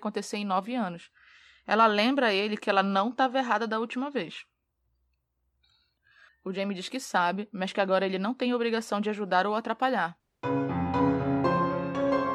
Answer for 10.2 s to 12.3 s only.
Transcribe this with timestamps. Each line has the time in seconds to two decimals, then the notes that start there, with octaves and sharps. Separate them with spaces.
10.43 C#3 B4 B5
10.69 F2
10.94 C#3 B4 B5
11.19 C#3
11.44 F3 C5 C6
11.70 C#4
11.95 C#4 C#5 C#6
12.12 C5 C6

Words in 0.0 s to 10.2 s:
acontecer em nove anos. Ela lembra a ele que ela não estava errada da última vez. O Jamie diz que sabe, mas que agora ele não tem obrigação de ajudar ou atrapalhar.